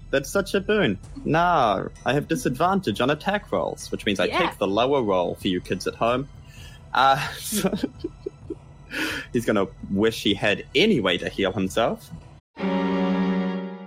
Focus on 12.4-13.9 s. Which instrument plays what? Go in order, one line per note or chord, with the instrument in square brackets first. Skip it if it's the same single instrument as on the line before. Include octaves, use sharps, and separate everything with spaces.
[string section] F#3 G3 C#4 A#4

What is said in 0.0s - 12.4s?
That's such a boon. No, I have disadvantage on attack rolls, which means I Yeah. take the lower roll for you kids at home. Uh, so he's going to wish he had any way to heal himself